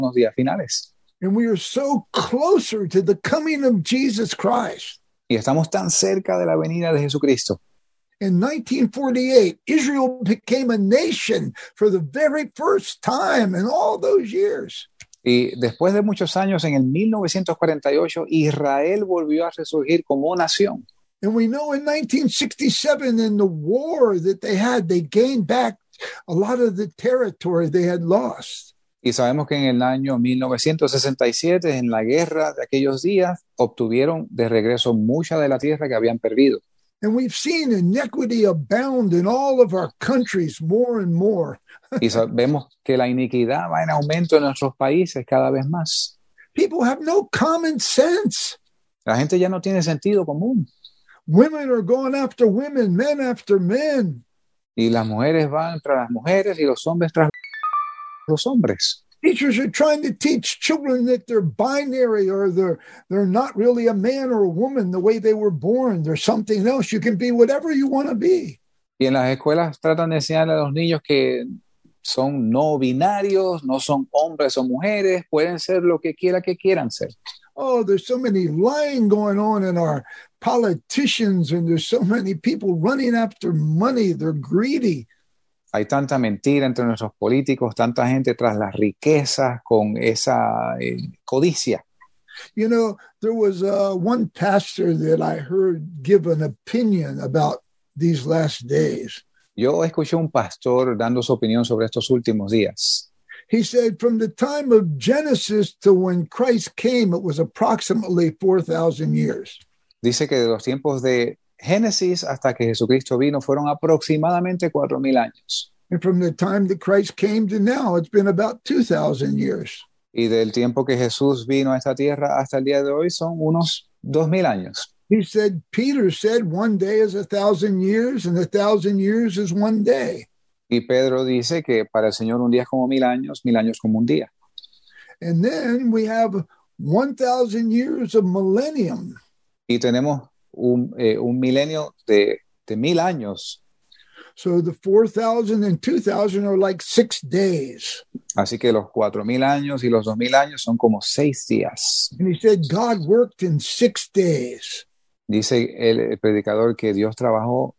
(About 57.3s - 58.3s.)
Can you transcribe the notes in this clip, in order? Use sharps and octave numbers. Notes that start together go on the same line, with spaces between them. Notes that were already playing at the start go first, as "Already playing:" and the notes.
B6
C#7
A6
D#6
D6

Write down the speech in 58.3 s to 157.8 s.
los hombres. Teachers are trying to teach children that they're binary or they're they're not really a man or a woman the way they were born. They're something else. You can be whatever you want to be. Y en las escuelas tratan de enseñar a los niños que son no binarios, no son hombres o mujeres, pueden ser lo que quiera que quieran ser. Oh, there's so many lying going on in our politicians, and there's so many people running after money. They're greedy. Hay tanta mentira entre nuestros políticos, tanta gente tras las riquezas con esa eh, codicia. You know, there was uh, one pastor that I heard give an opinion about these last days. Yo escuché un pastor dando su opinión sobre estos últimos días. He said, from the time of Genesis to when Christ came, it was approximately 4,000 years. Dice que de los tiempos de Génesis hasta que Jesucristo vino fueron aproximadamente cuatro mil años. And from the time that Christ came to now, it's been about 2,000 years. Y del tiempo que Jesús vino a esta tierra hasta el día de hoy son unos dos mil años. He said, Peter said, one day is a thousand years, and a thousand years is one day. Y Pedro dice que para el Señor un día es como mil años, mil años como un día. And then we have 1,000 years of millennium. Y tenemos un, eh, un milenio de, de mil años. So the 4,000 and 2,000 are like six days. Así que los cuatro mil años y los dos mil años son como seis días. And he said, God worked in six days. Dice el, el predicador que Dios trabajó,